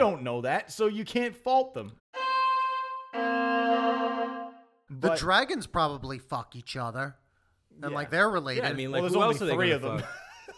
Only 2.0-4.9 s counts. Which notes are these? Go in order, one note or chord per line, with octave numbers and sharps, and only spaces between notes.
C5
A#3 C4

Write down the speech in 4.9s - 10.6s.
The But dragons probably fuck each other, and like they're related. Yeah, I mean, well, like, there's who only else are they three of them. fuck?